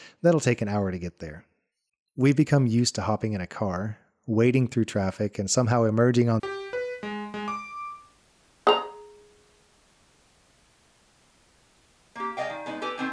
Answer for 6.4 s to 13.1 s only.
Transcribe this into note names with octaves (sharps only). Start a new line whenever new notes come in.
G4
B4
G#3
G#3
D6
G#4 A#5
A#3 G4
G#3 D5 D#5 F5 G5
D#3
G#3 B3 D#4
G4 A4 B4 G#5
D#3 F#3 B3 C4 C5 G#5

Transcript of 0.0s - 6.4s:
that'll take an hour to get there. We've become used to hopping in a car, wading through traffic, and somehow emerging on